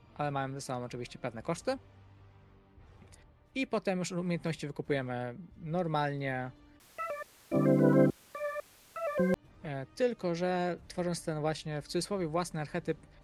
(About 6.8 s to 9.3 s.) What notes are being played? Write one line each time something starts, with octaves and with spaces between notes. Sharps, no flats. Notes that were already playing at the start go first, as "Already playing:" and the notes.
E5
D5
D3 G3 C4 E4 D5
C5
B4
C5
D5
E5
D5
F#3 C5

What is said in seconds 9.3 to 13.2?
e, tylko że tworząc ten właśnie w cudzysłowie własny archetyp,